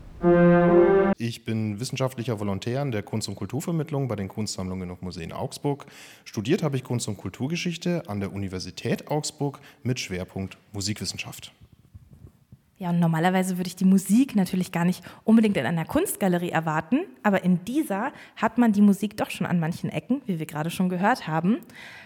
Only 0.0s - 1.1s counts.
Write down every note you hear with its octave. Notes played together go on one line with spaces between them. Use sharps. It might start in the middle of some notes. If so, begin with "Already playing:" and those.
F3
G3